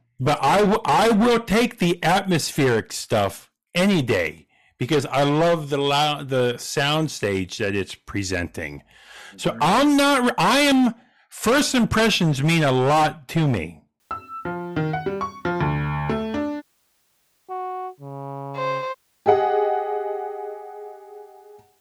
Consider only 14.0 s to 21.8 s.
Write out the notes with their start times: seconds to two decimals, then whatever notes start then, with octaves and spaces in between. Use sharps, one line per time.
14.11 E6
14.45 F3
14.76 D#3
14.93 F#5
15.06 G3
15.21 C#6
15.45 F3
15.61 D2
16.09 A3
16.34 D4
17.50 F#4
18.01 C#3
18.56 C5
19.26 G4 G#4 D#5 F#5